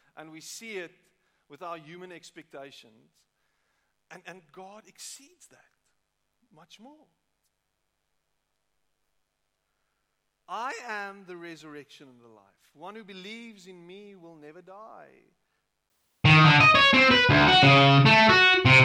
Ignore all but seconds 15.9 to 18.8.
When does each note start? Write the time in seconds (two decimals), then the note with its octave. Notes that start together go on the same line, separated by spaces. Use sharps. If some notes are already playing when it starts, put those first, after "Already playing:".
16.25 D#3
16.44 D3
16.61 D#5
16.75 C#5
16.94 C4
17.11 B4
17.30 D2
17.48 F#4
17.63 C#3
18.06 A3
18.29 F#4
18.66 C3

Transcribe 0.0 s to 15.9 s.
and we see it with our human expectations. And, and God exceeds that much more. I am the resurrection and the life. One who believes in me will never die.